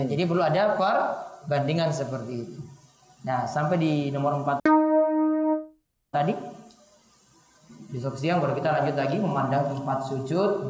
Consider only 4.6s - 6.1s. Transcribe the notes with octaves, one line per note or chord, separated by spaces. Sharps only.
D#4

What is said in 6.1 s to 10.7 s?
tadi. Besok siang baru kita lanjut lagi memandang tempat sujud